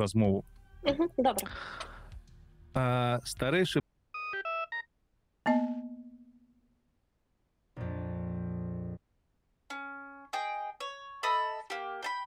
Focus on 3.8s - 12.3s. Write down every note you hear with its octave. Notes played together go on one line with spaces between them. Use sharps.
D#6
G4
E5
A#5
A#3 B3 D#5
A#1 F2
C#4
G#4 D#5 G5
C#5
A4 D#5 E5 B5
A#3 G4
G5 A5 B5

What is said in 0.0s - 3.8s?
размову. Добра старэйшы